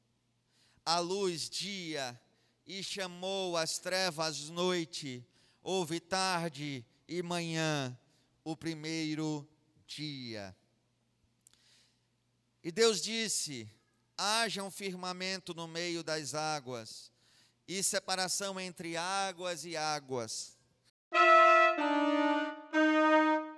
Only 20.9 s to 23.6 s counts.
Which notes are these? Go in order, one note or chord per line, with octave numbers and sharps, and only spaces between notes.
F4 E5
D4 D#4
D#4